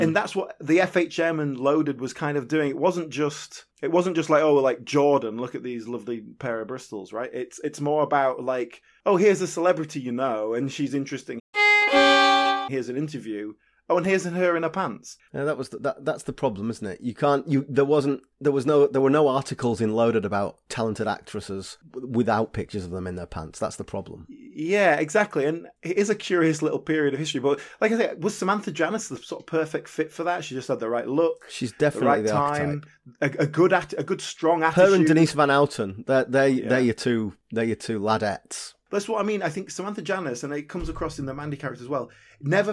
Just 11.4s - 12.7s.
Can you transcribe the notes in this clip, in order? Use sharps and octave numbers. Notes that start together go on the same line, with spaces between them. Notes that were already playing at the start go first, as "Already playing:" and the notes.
G#4
C#4 G4